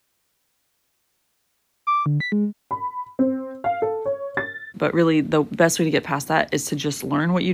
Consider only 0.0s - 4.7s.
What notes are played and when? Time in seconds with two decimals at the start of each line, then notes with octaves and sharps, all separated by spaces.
1.87 D6
2.06 D3
2.20 B6
2.32 G#3
2.71 B5
3.19 C4
3.64 F5
3.82 A4
4.06 C#5
4.37 A6